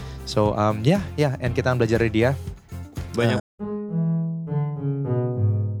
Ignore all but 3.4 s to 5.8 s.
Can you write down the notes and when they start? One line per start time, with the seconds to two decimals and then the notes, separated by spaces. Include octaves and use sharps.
3.60 G#3
3.89 E3
4.47 D3
4.76 C#3
5.05 B2
5.34 G#2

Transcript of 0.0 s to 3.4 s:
So um, ya ya, and kita belajar dari dia. Banyak Eh.